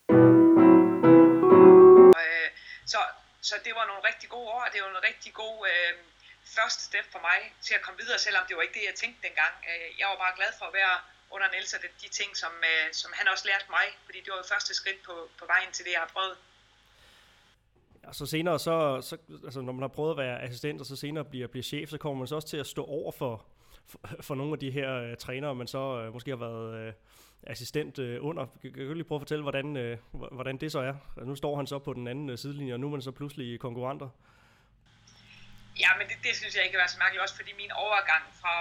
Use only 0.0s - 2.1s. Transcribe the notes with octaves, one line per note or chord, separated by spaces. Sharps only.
B2 G3 B3 E4
A2 F#3 C4 E4
C3 E3 B3 E4
F#4
A2 F#3 C4 E4 G4
F#4
F#4
F#3 C4 G4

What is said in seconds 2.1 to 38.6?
Øh, så, så det var nogle rigtig gode år, og det var en rigtig god øh, første step for mig til at komme videre, selvom det var ikke det, jeg tænkte dengang. Øh, jeg var bare glad for at være under Niels og de ting, som, øh, som han også lærte mig, fordi det var jo første skridt på, på vejen til det, jeg har prøvet. Og så senere, så, så, altså når man har prøvet at være assistent, og så senere bliver, bliver chef, så kommer man så også til at stå over for, for, for nogle af de her uh, trænere, man så uh, måske har været uh, assistent uh, under. Kan, kan du lige prøve at fortælle, hvordan, uh, hvordan det så er? Altså, nu står han så på den anden uh, sidelinje, og nu er man så pludselig konkurrenter. Ja, men det, det synes jeg ikke var så mærkeligt, også fordi min overgang fra